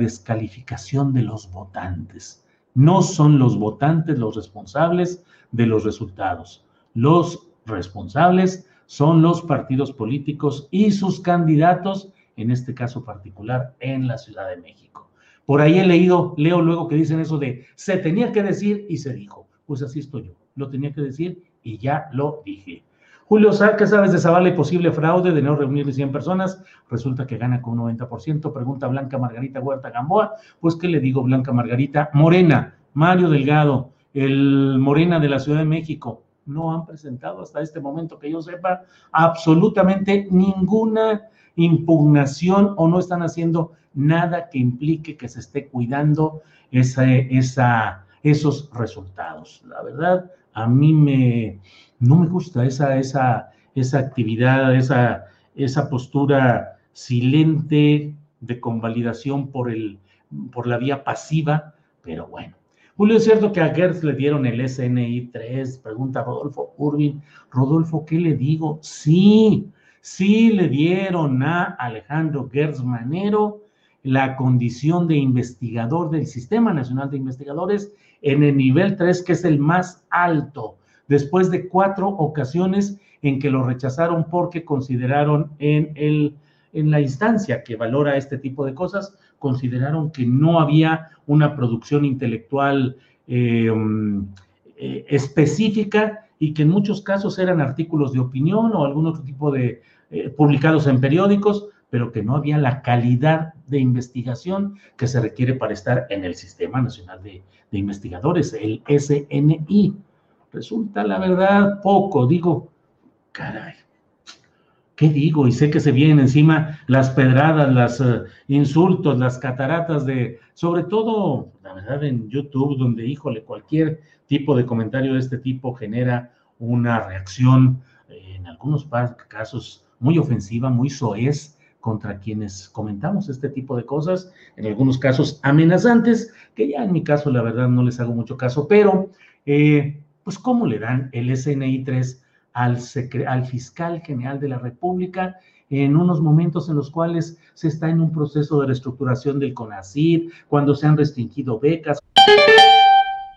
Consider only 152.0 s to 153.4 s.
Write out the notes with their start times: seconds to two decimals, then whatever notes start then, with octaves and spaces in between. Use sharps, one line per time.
152.18 G5
152.28 G#4
152.38 D5
152.48 A4
152.58 G5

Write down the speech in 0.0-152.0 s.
descalificación de los votantes. No son los votantes los responsables de los resultados. Los responsables son los partidos políticos y sus candidatos, en este caso particular, en la Ciudad de México. Por ahí he leído, leo luego que dicen eso de se tenía que decir y se dijo. Pues así estoy yo. Lo tenía que decir y ya lo dije. Julio, ¿qué sabes de Zavala y posible fraude de no reunirle 100 personas? Resulta que gana con un 90%. Pregunta Blanca Margarita Huerta Gamboa. Pues, ¿qué le digo, Blanca Margarita? Morena, Mario Delgado, el Morena de la Ciudad de México, no han presentado hasta este momento que yo sepa absolutamente ninguna impugnación o no están haciendo nada que implique que se esté cuidando esos resultados. La verdad, a mí me, no me gusta esa, esa, esa actividad, esa, esa postura silente de convalidación por, el, por la vía pasiva, pero bueno. Julio, ¿es cierto que a Gertz le dieron el SNI 3? Pregunta Rodolfo Urbin. Rodolfo, ¿qué le digo? Sí, sí le dieron a Alejandro Gertz Manero la condición de investigador del Sistema Nacional de Investigadores en el nivel 3, que es el más alto después de cuatro ocasiones en que lo rechazaron porque consideraron en, el, en la instancia que valora este tipo de cosas, consideraron que no había una producción intelectual eh, eh, específica y que en muchos casos eran artículos de opinión o algún otro tipo de eh, publicados en periódicos, pero que no había la calidad de investigación que se requiere para estar en el Sistema Nacional de, de Investigadores, el SNI. Resulta, la verdad, poco. Digo, caray, ¿qué digo? Y sé que se vienen encima las pedradas, los eh, insultos, las cataratas de, sobre todo, la verdad, en YouTube, donde, híjole, cualquier tipo de comentario de este tipo genera una reacción, eh, en algunos casos, muy ofensiva, muy soez contra quienes comentamos este tipo de cosas, en algunos casos amenazantes, que ya en mi caso, la verdad, no les hago mucho caso, pero eh, pues ¿cómo le dan el SNI 3 al, al fiscal general de la República en unos momentos en los cuales se está en un proceso de reestructuración del CONACID, cuando se han restringido becas,